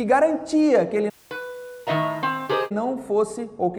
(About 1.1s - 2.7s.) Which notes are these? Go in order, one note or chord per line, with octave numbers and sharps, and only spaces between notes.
B4
A2 D#3 D#4 D#5 E5 A#5
C4
G4 G#4 A#4 C5 D#5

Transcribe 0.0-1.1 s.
garantia que ele